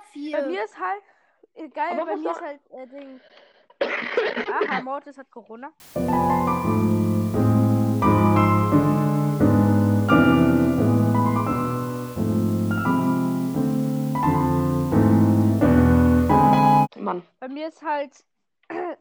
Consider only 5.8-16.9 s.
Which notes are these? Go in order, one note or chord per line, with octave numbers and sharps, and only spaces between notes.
F2 C3 F3 B3 D5
A5
G#5 B5
A5 C6
B5 D6
G#2 F3 A3
A2 G#3 C4
G#2 F3 G#3 B5 D6
C6 E6
D3 G#3 D4
G#2 G#3 B3 D4
F2 C3 E3 B3 D4 D6 F6
A2 E3 G#3 B3
B5
C6
D6
B2 B3 D4 C6 E6
G#2 F3 A3 C4
F6
E6
C3 F3 G#3 C4 B5 D6
D3 A3 C4
B5
F2 D3 F3 A5 C6
G#2 E3 A3 C4
E2 B2 B3 D4
D3 G#3 C4 G#5 B5
G#5 B5